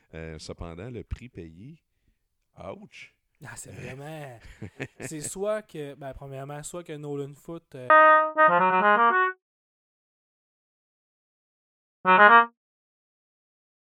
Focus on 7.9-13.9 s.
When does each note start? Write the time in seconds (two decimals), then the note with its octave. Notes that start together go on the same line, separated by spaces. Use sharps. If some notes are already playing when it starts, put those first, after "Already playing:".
Already playing: D#4
8.37 D#4
8.49 F3
8.60 F#3
8.71 F#3
8.81 G#3
8.97 A#3
9.11 F#4
12.06 F#3
12.18 G#3
12.29 A#3